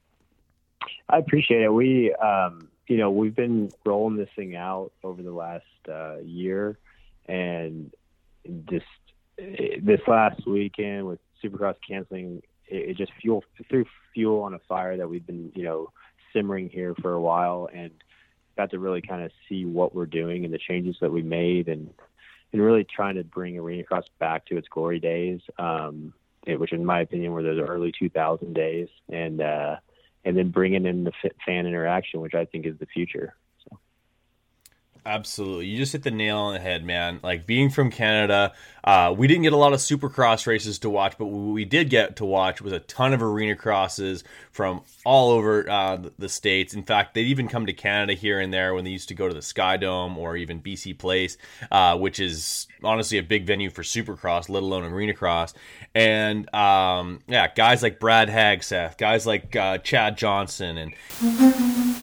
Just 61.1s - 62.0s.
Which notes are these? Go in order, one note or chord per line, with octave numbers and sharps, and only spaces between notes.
A#3
C4
B3
B3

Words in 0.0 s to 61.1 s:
I appreciate it. We, um, you know, we've been rolling this thing out over the last uh, year, and just this last weekend with Supercross canceling, it, it just fuel threw fuel on a fire that we've been, you know, simmering here for a while, and got to really kind of see what we're doing and the changes that we made, and and really trying to bring Arena Cross back to its glory days, um, which in my opinion were those early 2000 days, and uh, and then bringing in the fan interaction, which I think is the future. So. Absolutely. You just hit the nail on the head, man. Like being from Canada, uh, we didn't get a lot of supercross races to watch, but what we did get to watch was a ton of arena crosses from all over uh, the states. In fact, they'd even come to Canada here and there when they used to go to the Sky Dome or even BC Place, uh, which is honestly a big venue for supercross, let alone arena cross. And um, yeah, guys like Brad Hagseth, guys like uh, Chad Johnson and